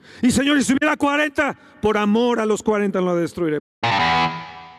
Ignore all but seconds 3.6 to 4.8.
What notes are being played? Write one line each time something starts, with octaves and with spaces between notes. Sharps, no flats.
A#2
G2
E2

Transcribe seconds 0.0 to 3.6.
Y Señor, si hubiera 40, por amor a los 40 no la destruiré.